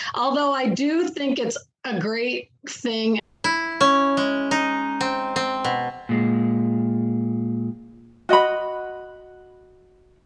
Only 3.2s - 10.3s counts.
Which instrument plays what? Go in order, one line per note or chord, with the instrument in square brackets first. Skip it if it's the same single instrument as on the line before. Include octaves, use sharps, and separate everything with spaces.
[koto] E4
C#4
G#3
D#4
C4
C4
B2
[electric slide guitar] A#2 G#3
[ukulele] F#4 D#5 F#5 B5